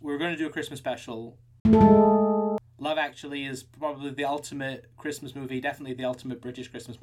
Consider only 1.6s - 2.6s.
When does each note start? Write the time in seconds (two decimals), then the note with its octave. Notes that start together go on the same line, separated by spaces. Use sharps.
1.65 A3
1.73 A4
1.81 G#3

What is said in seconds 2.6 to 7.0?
Love Actually is probably the ultimate Christmas movie, definitely the ultimate British Christmas